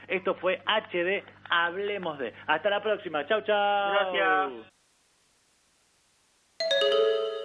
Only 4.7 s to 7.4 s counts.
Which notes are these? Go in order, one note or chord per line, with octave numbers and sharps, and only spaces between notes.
E5
C#5
G#4
A4